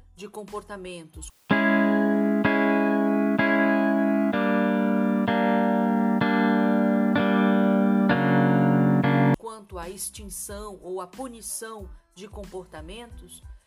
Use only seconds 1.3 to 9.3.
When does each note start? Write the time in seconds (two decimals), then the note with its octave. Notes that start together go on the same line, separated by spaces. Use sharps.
1.51 G#3 C#4 E4 G#4
2.45 G#3 C#4 E4 G#4
3.39 G#3 C#4 E4 G#4
4.33 G3 A#3 D4
5.28 G3 A#3 D4
6.21 G3 A#3 D4
7.16 G3 A#3 D4
8.09 C#3 F#3 A#3 D4
9.04 C#3 F#3 A#3 D4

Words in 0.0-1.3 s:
de comportamentos